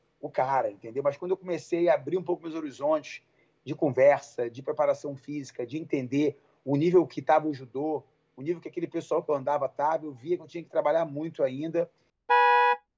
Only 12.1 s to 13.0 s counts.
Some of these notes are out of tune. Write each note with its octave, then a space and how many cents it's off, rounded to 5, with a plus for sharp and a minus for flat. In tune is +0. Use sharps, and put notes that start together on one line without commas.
B4 -25 G#5 +0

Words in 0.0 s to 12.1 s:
o cara, entendeu? Mas quando eu comecei a abrir um pouco meus horizontes de conversa, de preparação física, de entender o nível que estava o judô, o nível que aquele pessoal que eu andava estava, eu via que eu tinha que trabalhar muito ainda.